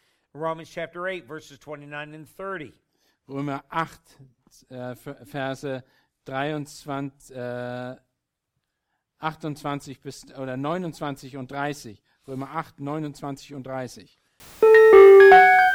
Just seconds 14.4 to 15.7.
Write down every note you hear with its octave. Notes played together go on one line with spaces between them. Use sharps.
A4
A#6
G4
G#6
F#5
G6